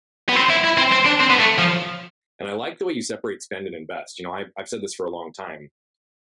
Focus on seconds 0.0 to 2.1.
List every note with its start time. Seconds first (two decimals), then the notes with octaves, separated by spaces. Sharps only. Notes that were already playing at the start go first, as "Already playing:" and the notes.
0.29 B3
0.36 C4
0.50 E4
0.64 E4
0.78 C4
0.92 C4
1.06 D4
1.21 C4
1.30 B3
1.40 A3
1.59 F3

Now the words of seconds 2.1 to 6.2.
And I like the way you separate spend and invest. You know, I, I've said this for a long time.